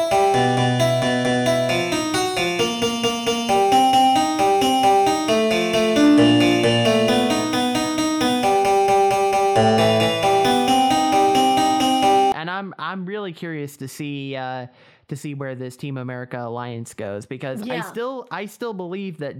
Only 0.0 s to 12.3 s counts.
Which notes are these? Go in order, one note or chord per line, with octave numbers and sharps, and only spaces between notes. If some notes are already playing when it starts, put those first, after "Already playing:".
Already playing: E4
G3
B2
B2
E4
B2
B2
E4
F3
D#4
F#4
F3
A#3
A#3
A#3
A#3
G3
C4
C4
D#4
G3
C4
G3
D#4
A3
F3
A3
D4
A#2
F3
A#2
A3
B3
D#4
B3
D#4
D#4
B3
G3
G3
G3
G3
G3
A2
E3
E3
G3
B3
C4
D#4
G3
C4
D#4
C4
G3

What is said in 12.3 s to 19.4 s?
And I'm I'm really curious to see uh, to see where this Team America alliance goes because I still I still believe that